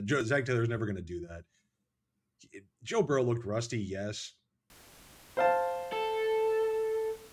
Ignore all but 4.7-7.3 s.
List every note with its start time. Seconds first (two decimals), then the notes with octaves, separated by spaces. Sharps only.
5.37 C5 F5 A5
5.93 A4